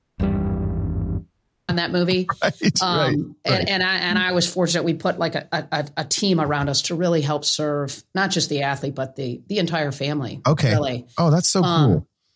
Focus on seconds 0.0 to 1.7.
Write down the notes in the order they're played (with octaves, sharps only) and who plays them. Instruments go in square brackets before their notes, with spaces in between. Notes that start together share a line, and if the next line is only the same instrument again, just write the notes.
[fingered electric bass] G#1 E2 G2 G3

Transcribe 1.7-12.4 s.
in that movie. right, um, right, right. And, and I and I was fortunate. We put like a, a, a, team around us to really help serve not just the athlete but the the entire family. Okay. Really. Oh, that's so um, cool